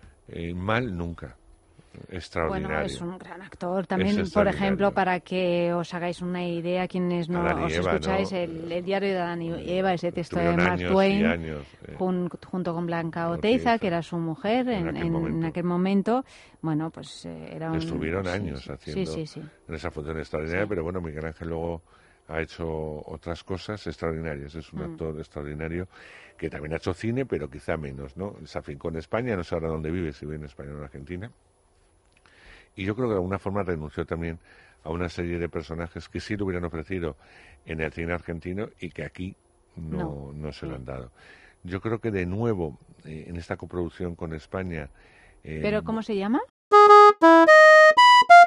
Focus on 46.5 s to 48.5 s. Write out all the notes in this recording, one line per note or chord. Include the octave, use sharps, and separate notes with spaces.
G#4
G#4
E4
D#5
B5
F5